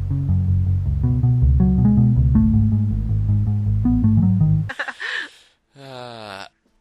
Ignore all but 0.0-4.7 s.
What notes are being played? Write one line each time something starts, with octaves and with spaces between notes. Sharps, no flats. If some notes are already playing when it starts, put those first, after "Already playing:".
Already playing: F#1
C#3
F#2
F#1
F#1
C#2
B2
B2
C#2
C#2 F#3
B2
G#3
B2
C#2
G#1 A3
G#2
G#2
G#1
G#1
G#2
G#2
G#1
A1 B3
G#2 A3
E3
G#2 F#3
A1 D#3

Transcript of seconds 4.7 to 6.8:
Uh,